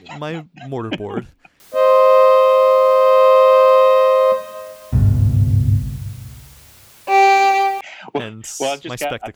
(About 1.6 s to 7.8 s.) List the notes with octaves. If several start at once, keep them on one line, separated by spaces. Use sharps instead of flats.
C5 D#5
G#1 C#2 G2 B2
G4